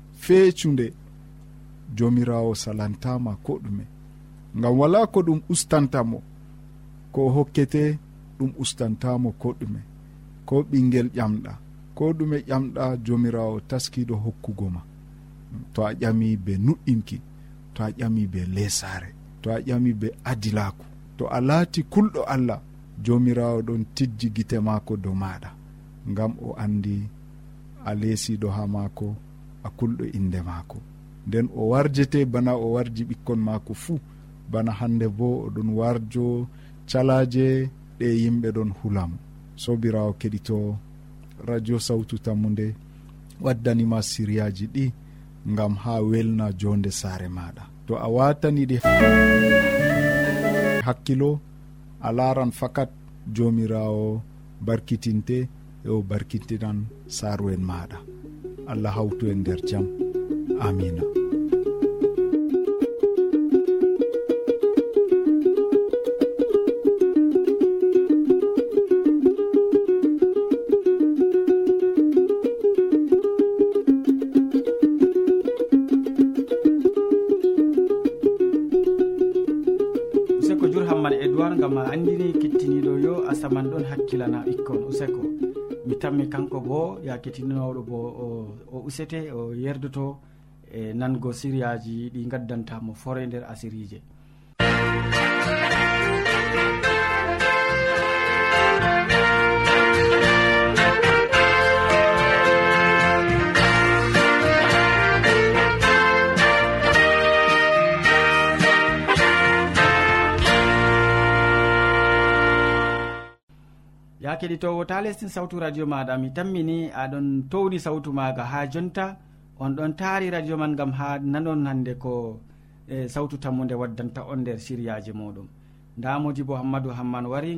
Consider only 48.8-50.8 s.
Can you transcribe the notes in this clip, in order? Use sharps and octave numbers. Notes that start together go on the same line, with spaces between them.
B1 E5
A3 C#5
B1
B1
C#4
C#4
D3 D5
E5
D3 D5
C#4
G#3
D5
G#3 E5
D5
G#3
C#5